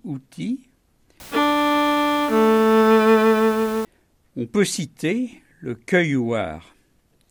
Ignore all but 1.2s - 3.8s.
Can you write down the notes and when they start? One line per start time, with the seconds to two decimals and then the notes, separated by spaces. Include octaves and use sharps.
1.32 D4
2.30 A3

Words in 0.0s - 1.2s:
outil,